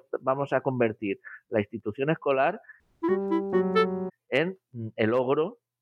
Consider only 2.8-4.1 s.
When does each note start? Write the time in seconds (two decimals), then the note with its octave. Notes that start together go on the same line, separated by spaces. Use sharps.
3.03 E4
3.08 G3 F#4
3.31 E4
3.52 F#3 F#4
3.75 A4